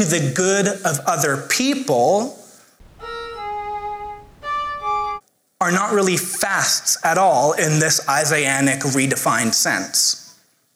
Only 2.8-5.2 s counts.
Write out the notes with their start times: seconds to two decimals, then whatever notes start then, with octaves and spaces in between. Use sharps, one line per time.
3.01 A#4 E6
3.38 G#4
4.43 D5
4.79 G#4 D6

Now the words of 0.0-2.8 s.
the good of other people